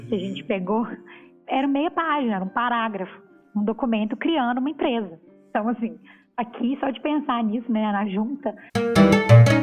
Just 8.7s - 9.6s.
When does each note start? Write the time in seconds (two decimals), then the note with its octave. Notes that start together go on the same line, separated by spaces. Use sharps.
8.75 A#3
8.95 D#2 E3 G3
9.12 A4
9.29 A#2
9.46 C#4 D#4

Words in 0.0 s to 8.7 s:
Que a gente pegou. Era meia página, era um parágrafo, um documento criando uma empresa. Então, assim, aqui só de pensar nisso, né, na junta,